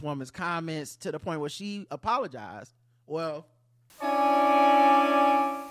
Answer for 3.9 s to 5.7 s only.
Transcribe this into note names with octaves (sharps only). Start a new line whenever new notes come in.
C#4 D4 E4 C#5 D5 G#5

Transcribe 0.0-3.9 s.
woman's comments to the point where she apologized. Well,